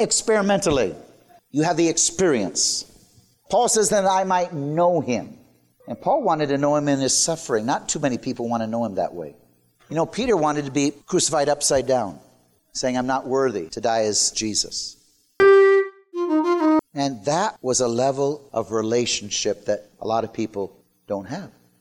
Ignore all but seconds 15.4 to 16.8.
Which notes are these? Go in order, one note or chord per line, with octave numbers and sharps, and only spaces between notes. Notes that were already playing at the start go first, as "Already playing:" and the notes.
Already playing: G4
F4
D#4
F4
F4
D#4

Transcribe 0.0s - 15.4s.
experimentally. You have the experience. Paul says that I might know him. And Paul wanted to know him in his suffering. Not too many people want to know him that way. You know, Peter wanted to be crucified upside down, saying, I'm not worthy to die as Jesus.